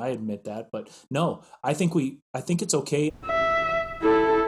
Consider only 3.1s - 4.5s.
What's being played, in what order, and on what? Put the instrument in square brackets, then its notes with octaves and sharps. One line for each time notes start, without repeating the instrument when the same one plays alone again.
[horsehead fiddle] E5
E4 A4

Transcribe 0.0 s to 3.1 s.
i admit that but no i think we i think it's okay.